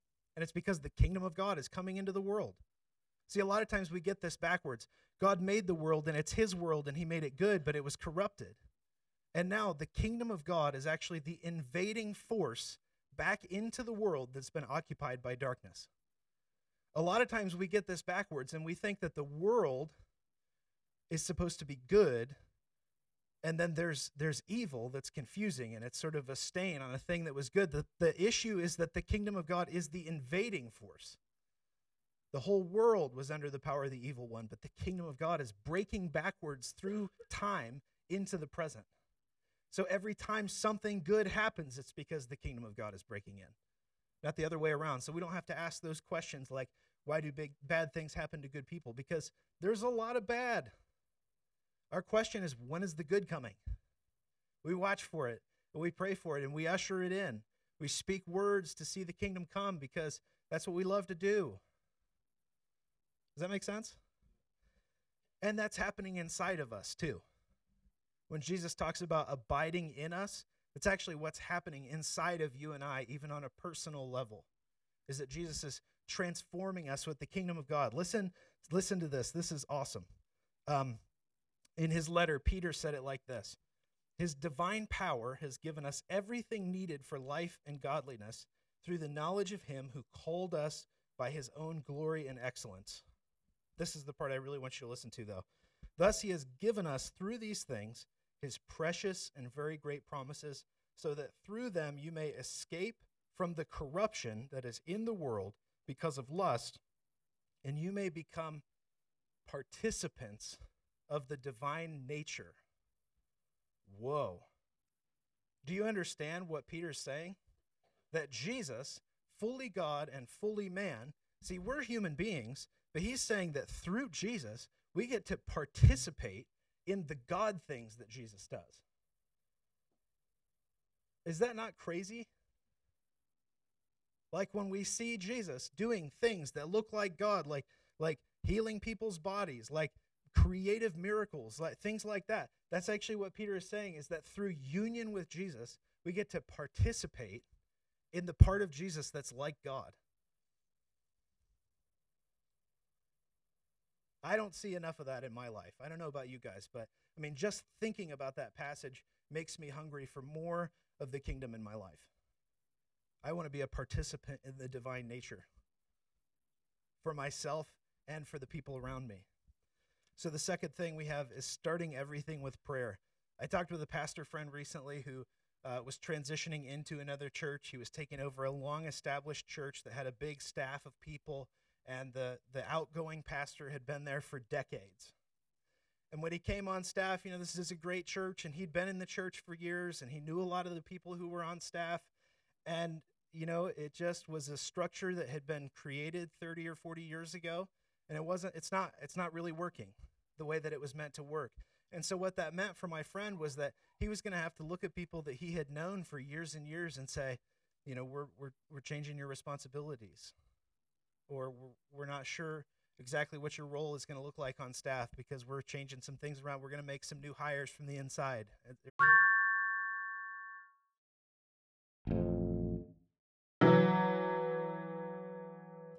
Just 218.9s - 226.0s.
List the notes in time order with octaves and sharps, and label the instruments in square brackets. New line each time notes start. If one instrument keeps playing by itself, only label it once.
[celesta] C#6 F6 G6 A6
[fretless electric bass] A1 F2
[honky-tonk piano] E3 F#3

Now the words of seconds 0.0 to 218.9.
And it's because the kingdom of God is coming into the world. See, a lot of times we get this backwards. God made the world and it's his world and he made it good, but it was corrupted. And now the kingdom of God is actually the invading force back into the world that's been occupied by darkness. A lot of times we get this backwards and we think that the world is supposed to be good and then there's there's evil that's confusing and it's sort of a stain on a thing that was good. The the issue is that the kingdom of God is the invading force. The whole world was under the power of the evil one, but the kingdom of God is breaking backwards through time into the present. So every time something good happens, it's because the kingdom of God is breaking in, not the other way around. So we don't have to ask those questions like, why do big bad things happen to good people? Because there's a lot of bad. Our question is, when is the good coming? We watch for it, and we pray for it, and we usher it in. We speak words to see the kingdom come because that's what we love to do. Does that make sense? And that's happening inside of us too. When Jesus talks about abiding in us, it's actually what's happening inside of you and I, even on a personal level, is that Jesus is transforming us with the kingdom of God. Listen, listen to this. This is awesome. Um, in his letter, Peter said it like this His divine power has given us everything needed for life and godliness through the knowledge of him who called us by his own glory and excellence. This is the part I really want you to listen to, though. Thus, he has given us through these things his precious and very great promises, so that through them you may escape from the corruption that is in the world because of lust, and you may become participants of the divine nature. Whoa. Do you understand what Peter's saying? That Jesus, fully God and fully man, see, we're human beings, but he's saying that through Jesus, we get to participate in the God things that Jesus does. Is that not crazy? Like when we see Jesus doing things that look like God, like like healing people's bodies, like creative miracles, like things like that. That's actually what Peter is saying is that through union with Jesus, we get to participate in the part of Jesus that's like God. I don't see enough of that in my life. I don't know about you guys, but I mean, just thinking about that passage makes me hungry for more of the kingdom in my life. I want to be a participant in the divine nature for myself and for the people around me. So, the second thing we have is starting everything with prayer. I talked with a pastor friend recently who uh, was transitioning into another church. He was taking over a long established church that had a big staff of people and the, the outgoing pastor had been there for decades. And when he came on staff, you know, this is a great church, and he'd been in the church for years, and he knew a lot of the people who were on staff. And, you know, it just was a structure that had been created 30 or 40 years ago. And it wasn't, it's not, it's not really working the way that it was meant to work. And so what that meant for my friend was that he was going to have to look at people that he had known for years and years and say, you know, we're, we're, we're changing your responsibilities. Or we're, we're not sure exactly what your role is going to look like on staff because we're changing some things around. We're going to make some new hires from the inside uh,